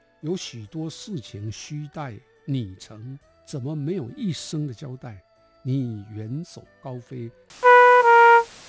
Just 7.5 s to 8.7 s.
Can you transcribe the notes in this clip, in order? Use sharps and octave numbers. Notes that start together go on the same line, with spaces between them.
B4
A#4